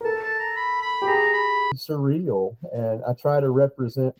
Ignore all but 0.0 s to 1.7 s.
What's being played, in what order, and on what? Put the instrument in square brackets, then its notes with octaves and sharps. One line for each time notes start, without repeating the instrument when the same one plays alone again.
[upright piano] A#4
[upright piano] A4 [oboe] A5
[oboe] A5
A#5
B5
B5
[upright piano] G4
[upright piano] G#4 [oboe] A#5
[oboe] B5